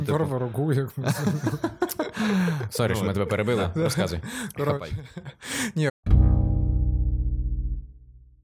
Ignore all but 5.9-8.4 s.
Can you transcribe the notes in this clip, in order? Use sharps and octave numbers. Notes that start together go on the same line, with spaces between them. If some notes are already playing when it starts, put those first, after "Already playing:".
F#1 B1